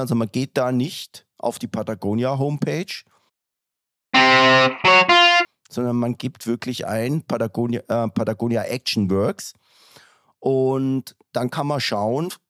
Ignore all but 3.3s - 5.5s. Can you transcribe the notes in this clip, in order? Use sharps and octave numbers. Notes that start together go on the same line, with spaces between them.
C3 C4
F#3 C#5
F4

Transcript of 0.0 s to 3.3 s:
Also man geht da nicht auf die Patagonia Homepage,